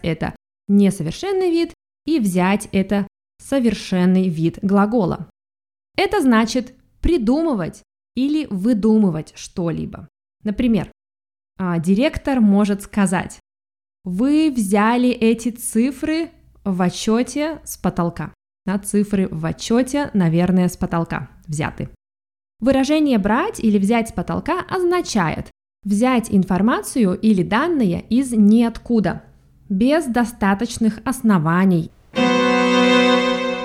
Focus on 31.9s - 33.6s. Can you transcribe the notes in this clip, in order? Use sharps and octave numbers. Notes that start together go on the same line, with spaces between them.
F#3 B3 C5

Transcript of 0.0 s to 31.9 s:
это несовершенный вид, и взять– это совершенный вид глагола. Это значит придумывать или выдумывать что-либо. Например, а, директор может сказать, вы взяли эти цифры в отчете с потолка. На цифры в отчете, наверное, с потолка взяты. Выражение «брать» или «взять с потолка» означает взять информацию или данные из ниоткуда, без достаточных оснований